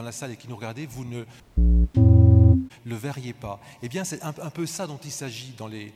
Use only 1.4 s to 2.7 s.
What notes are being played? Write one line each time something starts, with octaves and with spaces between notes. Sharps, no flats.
A#1
F2 A2